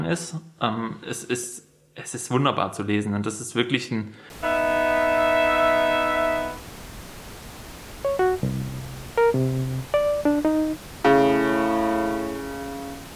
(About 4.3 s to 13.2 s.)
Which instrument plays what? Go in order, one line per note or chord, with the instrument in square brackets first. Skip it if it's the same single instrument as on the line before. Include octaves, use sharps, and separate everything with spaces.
[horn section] B3 D#4 E5
[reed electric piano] C#5
F#4
C2
A#4
C3
D5
D4
D#4
[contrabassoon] A2 [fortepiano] C#3